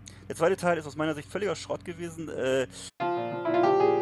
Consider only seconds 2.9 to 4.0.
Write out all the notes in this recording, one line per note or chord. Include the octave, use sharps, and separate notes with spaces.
F3 F4
A#2
F3
A#2 E4
F4
F3 G4
A#2 G#4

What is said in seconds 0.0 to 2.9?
Der zweite Teil ist aus meiner Sicht völliger Schrott gewesen. Äh,